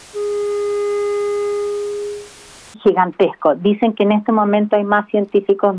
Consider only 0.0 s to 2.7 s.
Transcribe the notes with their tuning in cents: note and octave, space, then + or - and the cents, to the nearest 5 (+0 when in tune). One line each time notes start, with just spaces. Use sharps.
G#4 -20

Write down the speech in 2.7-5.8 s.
es gigantesco. Dicen que en este momento hay más científicos